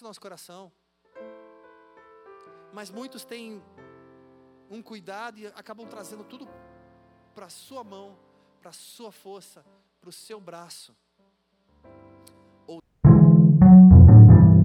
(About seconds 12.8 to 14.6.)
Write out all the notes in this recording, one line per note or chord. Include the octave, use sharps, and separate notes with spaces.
D3 E3 G#3
F#3
F2 B2
F#2 A2 D3
G2 B2 E3 G3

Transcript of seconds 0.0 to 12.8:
o nosso coração. Mas muitos têm um cuidado e acabam trazendo tudo para a sua mão, para a sua força, para o seu braço. Ou